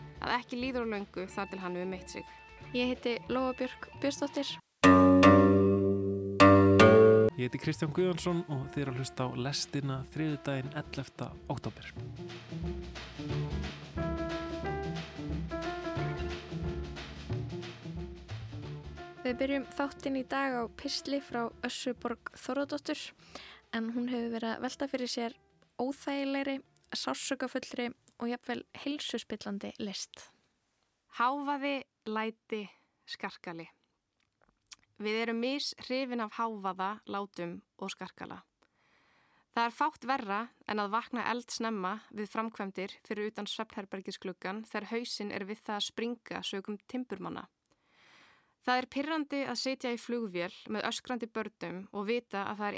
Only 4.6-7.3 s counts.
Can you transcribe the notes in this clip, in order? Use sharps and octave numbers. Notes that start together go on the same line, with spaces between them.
F#2
G2
G2
A2